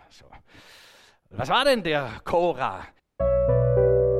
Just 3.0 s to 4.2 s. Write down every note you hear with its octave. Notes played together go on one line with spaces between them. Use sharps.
B1 C#5 E5
B2 B4 D5
B1 G4 B4